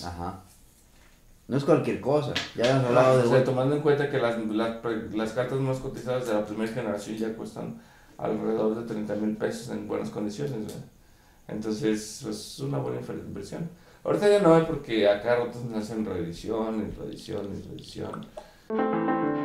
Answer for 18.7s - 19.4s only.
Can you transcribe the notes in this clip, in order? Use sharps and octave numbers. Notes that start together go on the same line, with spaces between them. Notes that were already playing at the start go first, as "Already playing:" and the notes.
Already playing: A3
C4
E3
C4
D3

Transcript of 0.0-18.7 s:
Ajá. No es cualquier cosa. Ya hemos hablado de O sea, tomando en cuenta que las, las, las cartas más cotizadas de la primera generación ya cuestan alrededor de 30 mil pesos en buenas condiciones. Entonces, pues, es una buena inversión. Ahorita ya no hay porque acá ratos me hacen reedición reedición reedición.